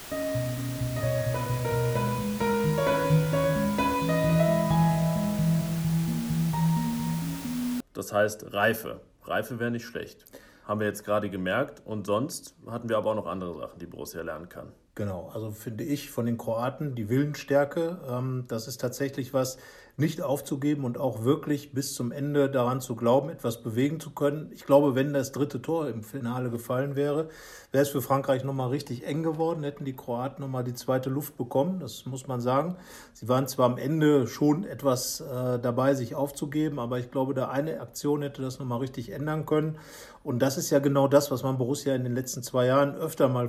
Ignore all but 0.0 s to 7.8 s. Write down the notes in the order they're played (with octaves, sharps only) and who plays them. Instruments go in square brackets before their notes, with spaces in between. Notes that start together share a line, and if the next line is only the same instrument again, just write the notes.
[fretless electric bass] C#4 [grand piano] D#5
[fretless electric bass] B2
C#4
B2
[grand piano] D#5
[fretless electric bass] B2 [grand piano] C#5
[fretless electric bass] B2
[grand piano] B4
[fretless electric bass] B2
[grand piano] A#4
[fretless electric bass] B2
[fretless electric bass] G#3 [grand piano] B4
[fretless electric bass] G#3
[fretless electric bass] G#3 [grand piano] A#4
[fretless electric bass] D#3
[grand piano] C#5
[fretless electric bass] C#4 [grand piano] B4
[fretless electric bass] D#3
[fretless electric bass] C#4 [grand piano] C#5
[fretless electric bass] G#3
[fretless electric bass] C#4 [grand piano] B4
[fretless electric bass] E3
[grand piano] D#5
[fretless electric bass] E3
[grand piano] D#5
E5
[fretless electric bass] G#3
[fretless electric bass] E3 [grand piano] G#5
[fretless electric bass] E3
G#3
E3
E3
E3
A#3
E3
[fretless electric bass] E3 [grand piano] A#5
[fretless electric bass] A#3
E3
C#4
B3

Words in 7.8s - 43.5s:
das heißt Reife. Reife wäre nicht schlecht. Haben wir jetzt gerade gemerkt und sonst hatten wir aber auch noch andere Sachen, die Borussia lernen kann. Genau, also finde ich von den Kroaten die Willensstärke. Ähm, das ist tatsächlich was, nicht aufzugeben und auch wirklich bis zum Ende daran zu glauben, etwas bewegen zu können. Ich glaube, wenn das dritte Tor im Finale gefallen wäre, wäre es für Frankreich nochmal richtig eng geworden, hätten die Kroaten nochmal die zweite Luft bekommen, das muss man sagen. Sie waren zwar am Ende schon etwas äh, dabei, sich aufzugeben, aber ich glaube, da eine Aktion hätte das nochmal richtig ändern können. Und das ist ja genau das, was man Borussia in den letzten zwei Jahren öfter mal